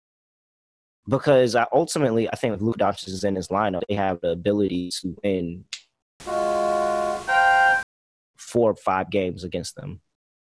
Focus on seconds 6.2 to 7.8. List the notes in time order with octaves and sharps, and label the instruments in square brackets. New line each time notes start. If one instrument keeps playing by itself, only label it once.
[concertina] G#3 F4 F#4
[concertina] C5 F5 A#5 [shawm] G5